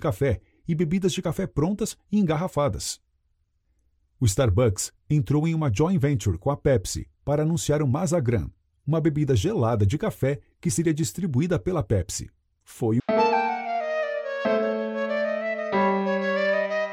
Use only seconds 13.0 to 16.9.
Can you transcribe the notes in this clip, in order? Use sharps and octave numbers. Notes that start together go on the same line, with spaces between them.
A3
A#3 A5
G5
F#5
F5
D#5
D5
C#5
A3 C5
C#5
C#5
C#5
D5
D#5
E5
D#5
G3 C#5
C#5
C#5
D5
D#5
D#5